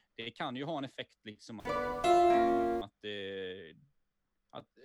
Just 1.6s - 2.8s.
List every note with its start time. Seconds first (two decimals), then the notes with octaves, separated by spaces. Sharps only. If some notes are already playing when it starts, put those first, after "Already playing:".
1.65 B3 B4 D5
2.04 F4 E5
2.30 A#3 C#4